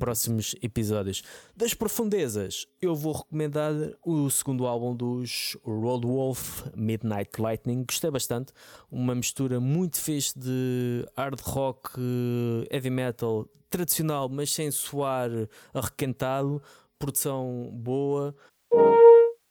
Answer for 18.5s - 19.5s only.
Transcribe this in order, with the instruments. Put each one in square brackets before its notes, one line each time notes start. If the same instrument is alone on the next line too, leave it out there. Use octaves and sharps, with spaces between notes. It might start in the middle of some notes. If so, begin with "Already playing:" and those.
[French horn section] F#2 D#3 G#3 A#4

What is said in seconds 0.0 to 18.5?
próximos episódios. Das profundezas, eu vou recomendar o segundo álbum dos Road Wolf, Midnight Lightning. Gostei bastante. Uma mistura muito fixe de hard rock, eh, heavy metal tradicional, mas sem soar arrequentado. Produção boa,